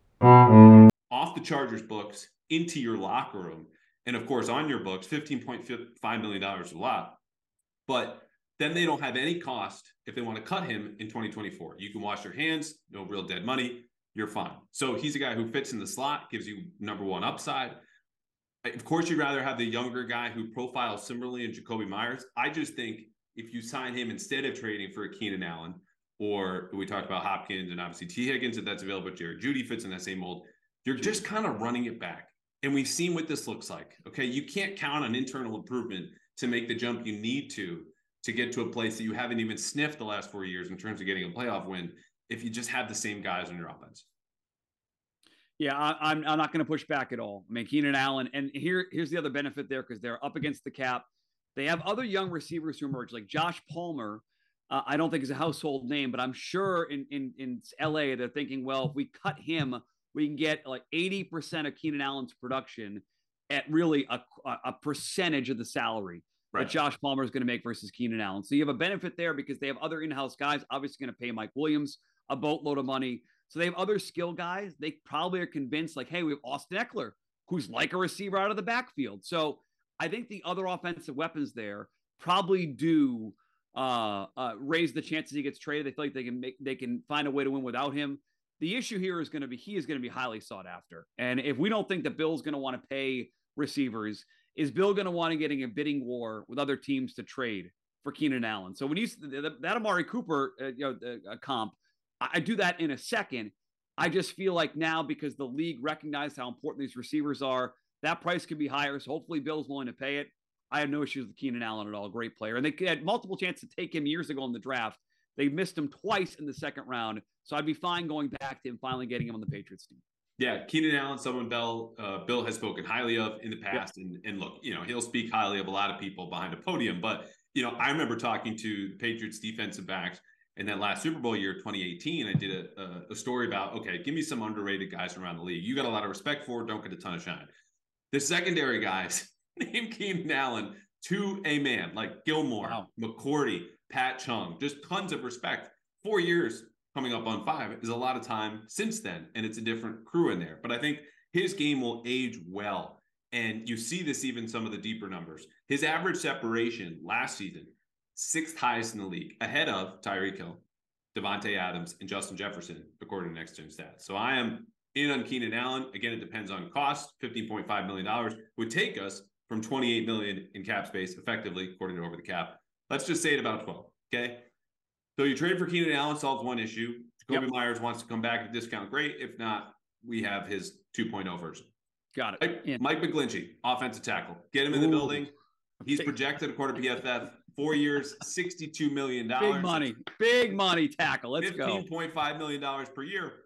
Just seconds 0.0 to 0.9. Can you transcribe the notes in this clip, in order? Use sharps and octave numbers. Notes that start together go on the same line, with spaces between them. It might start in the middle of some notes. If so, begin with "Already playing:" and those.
B2
A2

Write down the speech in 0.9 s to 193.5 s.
off the Chargers books into your locker room. And of course, on your books, $15.5 million is a lot. But then they don't have any cost if they want to cut him in 2024. You can wash your hands, no real dead money, you're fine. So he's a guy who fits in the slot, gives you number one upside. Of course, you'd rather have the younger guy who profiles similarly in Jakobi Meyers. I just think if you sign him instead of trading for a Keenan Allen, or we talked about Hopkins and obviously Tee Higgins, if that's available, Jerry Jeudy fits in that same mold. You're just kind of running it back. And we've seen what this looks like. Okay. You can't count on internal improvement to make the jump you need to to get to a place that you haven't even sniffed the last four years in terms of getting a playoff win if you just have the same guys on your offense. Yeah, I, am I'm, I'm not going to push back at all. I mean, Keenan Allen, and here here's the other benefit there because they're up against the cap. They have other young receivers who emerge, like Josh Palmer, uh, I don't think is a household name, but I'm sure in, in in LA they're thinking, well, if we cut him, we can get like 80% of Keenan Allen's production at really a, a percentage of the salary right. that Josh Palmer is going to make versus Keenan Allen. So you have a benefit there because they have other in-house guys, obviously going to pay Mike Williams a boatload of money. So they have other skill guys. They probably are convinced, like, hey, we have Austin Ekeler, who's like a receiver out of the backfield. So I think the other offensive weapons there probably do uh, uh, raise the chances he gets traded. They feel like they can make they can find a way to win without him. The issue here is going to be he is going to be highly sought after. And if we don't think that Bill's going to want to pay receivers, is Bill going to want to get in a bidding war with other teams to trade for Keenan Allen? So when you that Amari Cooper uh, you know uh, comp, I, I do that in a second. I just feel like now because the league recognized how important these receivers are, that price could be higher. So hopefully Bill's willing to pay it. I have no issues with Keenan Allen at all. Great player. And they had multiple chances to take him years ago in the draft. They missed him twice in the second round. So I'd be fine going back to him, finally getting him on the Patriots team. Yeah, Keenan Allen, someone Bell, uh, Bill has spoken highly of in the past, and and look, you know, he'll speak highly of a lot of people behind a podium. But you know, I remember talking to Patriots defensive backs in that last Super Bowl year, 2018. I did a, a, story about okay, give me some underrated guys around the league. You got a lot of respect for, don't get a ton of shine. The secondary guys named Keenan Allen to a man like Gilmore, wow. McCourty, Pat Chung, just tons of respect. Four years coming up on five is a lot of time since then, and it's a different crew in there. But I think his game will age well. And you see this even some of the deeper numbers. His average separation last season, sixth highest in the league, ahead of Tyreek Hill, Davante Adams, and Justin Jefferson, according to Next Gen Stats. So I am in on Keenan Allen. Again, it depends on cost. $15.5 million would take us from 28 million in cap space effectively, according to over the cap. Let's just say it about 12. Okay. So you trade for Keenan Allen, solves one issue. Jakobi yep. Myers wants to come back at discount. Great. If not, we have his 2.0 version. Got it. Mike, yeah. Mike McGlinchey, offensive tackle. Get him in the Ooh. building. He's projected, according to PFF, four years, 62 million. Big money. Big money tackle. Let's $15. go. $15.5 million per year.